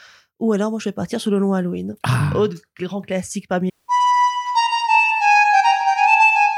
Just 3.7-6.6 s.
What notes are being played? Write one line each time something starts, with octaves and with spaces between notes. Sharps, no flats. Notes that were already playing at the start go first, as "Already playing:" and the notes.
B5
A#5
A#5
A5
G#5
G5
A#5
G5
G#5
A5
A5
G#5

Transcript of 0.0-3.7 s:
Ou alors moi je vais partir sur le long Halloween, Ah, autre grand classique parmi